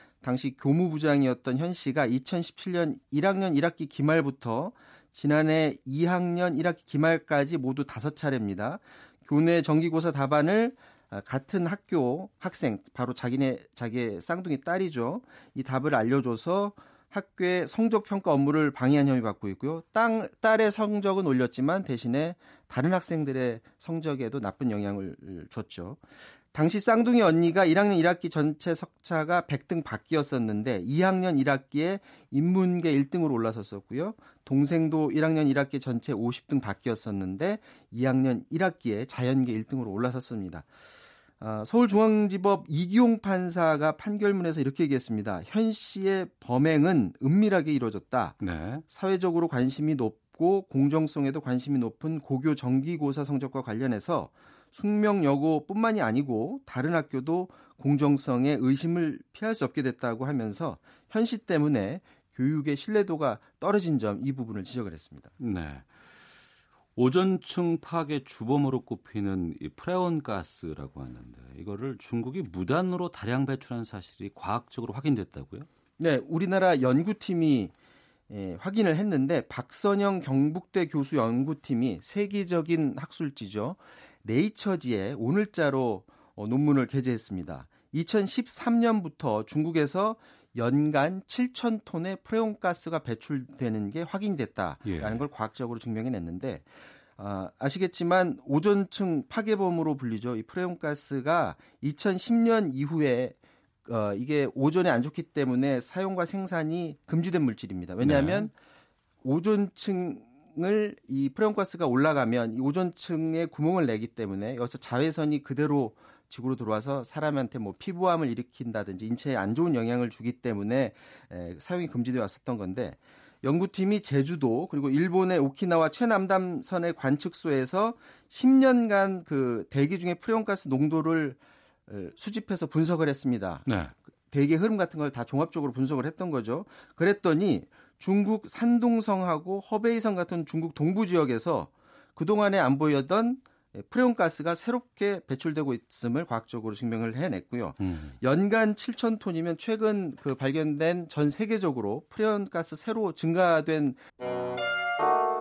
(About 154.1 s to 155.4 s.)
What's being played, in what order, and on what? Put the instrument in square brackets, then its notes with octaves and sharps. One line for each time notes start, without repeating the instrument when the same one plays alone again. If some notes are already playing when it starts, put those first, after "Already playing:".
[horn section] F#2 B2
D5 F5
[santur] A3 A#3 F#4 [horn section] D#4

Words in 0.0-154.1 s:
당시 교무부장이었던 현 씨가 2017년 1학년 1학기 기말부터 지난해 2학년 1학기 기말까지 모두 5차례입니다. 교내 정기고사 답안을 아, 같은 학교 학생 바로 자기네 자기 의 쌍둥이 딸이죠. 이 답을 알려줘서 학교의 성적 평가 업무를 방해한 혐의 받고 있고요. 땅, 딸의 성적은 올렸지만 대신에 다른 학생들의 성적에도 나쁜 영향을 줬죠. 당시 쌍둥이 언니가 1학년 1학기 전체 석차가 100등 밖이었었는데 2학년 1학기에 인문계 1등으로 올라섰었고요. 동생도 1학년 1학기 전체 50등 밖이었었는데 2학년 1학기에 자연계 1등으로 올라섰습니다. 어, 서울중앙지법 이기용 판사가 판결문에서 이렇게 얘기했습니다. 현 씨의 범행은 은밀하게 이루어졌다. 네. 사회적으로 관심이 높고 공정성에도 관심이 높은 고교 정기고사 성적과 관련해서 숙명 여고뿐만이 아니고 다른 학교도 공정성에 의심을 피할 수 없게 됐다고 하면서 현 씨 때문에 교육의 신뢰도가 떨어진 점 이 부분을 지적을 했습니다. 네. 오존층 파괴 주범으로 꼽히는 이 프레온 가스라고 하는데 이거를 중국이 무단으로 다량 배출한 사실이 과학적으로 확인됐다고요? 네, 우리나라 연구팀이 예, 확인을 했는데 박선영 경북대 교수 연구팀이 세계적인 학술지죠. 네이처지에 오늘자로 어, 논문을 게재했습니다. 2013년부터 중국에서 연간 7천 톤의 프레온가스가 배출되는 게 확인됐다라는 예. 걸 과학적으로 증명해냈는데 아, 아시겠지만 오존층 파괴범으로 불리죠. 이 프레온가스가 2010년 이후에 어, 이게 오존에 안 좋기 때문에 사용과 생산이 금지된 물질입니다. 왜냐하면 네. 오존층을 이 프레온가스가 올라가면 이 오존층에 구멍을 내기 때문에 여기서 자외선이 그대로 지구로 들어와서 사람한테 뭐 피부암을 일으킨다든지 인체에 안 좋은 영향을 주기 때문에 에, 사용이 금지되어 왔었던 건데 연구팀이 제주도 그리고 일본의 오키나와 최남담선의 관측소에서 10년간 그 대기 중에 프레온가스 농도를 수집해서 분석을 했습니다. 네. 대기 흐름 같은 걸 다 종합적으로 분석을 했던 거죠. 그랬더니 중국 산둥성하고 허베이성 같은 중국 동부 지역에서 그동안에 안 보였던 예, 프레온 가스가 새롭게 배출되고 있음을 과학적으로 증명을 해냈고요. 음. 연간 7천 톤이면 최근 그 발견된 전 세계적으로 프레온 가스 새로 증가된